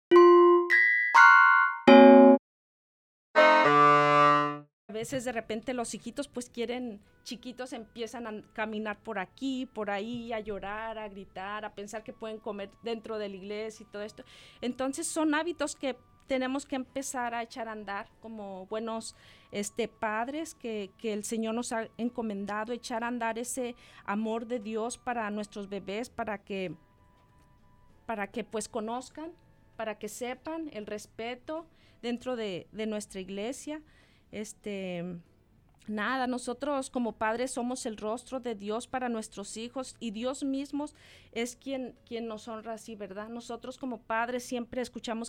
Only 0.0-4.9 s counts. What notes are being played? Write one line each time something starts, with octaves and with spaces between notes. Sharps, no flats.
F4 C6
G#6 A#6 B6
A#5 C6 C#6 F6 F#6 C7
A#3 C4 F#4 C#5 G#5
A3 C4 D#4
D3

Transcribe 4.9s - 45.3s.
veces de repente los hijitos pues quieren, chiquitos empiezan a caminar por aquí, por ahí, a llorar, a gritar, a pensar que pueden comer dentro de la iglesia y todo esto. Entonces son hábitos que tenemos que empezar a echar a andar como buenos este, padres que, que, el Señor nos ha encomendado, echar a andar ese amor de Dios para nuestros bebés, para que, para que pues conozcan, para que sepan el respeto dentro de, de nuestra iglesia. Este, Nada, nosotros como padres somos el rostro de Dios para nuestros hijos y Dios mismo es quien, quien nos honra así, ¿verdad? Nosotros como padres siempre escuchamos